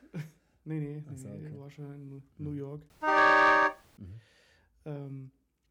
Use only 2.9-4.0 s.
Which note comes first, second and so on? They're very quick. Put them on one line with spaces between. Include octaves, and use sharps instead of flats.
D#4 G4 D5 C#5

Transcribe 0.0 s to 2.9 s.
nee, nee, nee, okay. er war schon in New York.